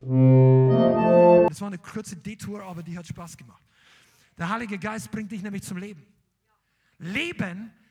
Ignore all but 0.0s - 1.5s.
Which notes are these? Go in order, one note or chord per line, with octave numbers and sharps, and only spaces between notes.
C3
F3 A3 A#3 D#5
F3 A3 A5